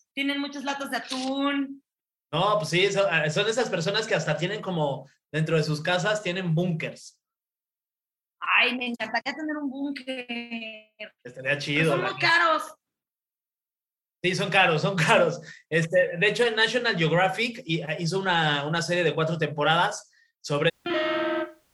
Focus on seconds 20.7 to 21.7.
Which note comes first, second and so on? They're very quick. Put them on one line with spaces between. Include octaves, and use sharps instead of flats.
F4 E4 D#5